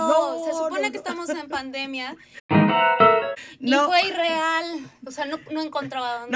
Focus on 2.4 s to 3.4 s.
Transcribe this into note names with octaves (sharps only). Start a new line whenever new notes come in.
D#3 E3 G#3 A#3 D#4
B4 C5 E5 F#5 A#5
F#4 A4 A#4 E5 E6
C#5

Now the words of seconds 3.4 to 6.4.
y No. fue irreal. O sea, no, encontraba dónde.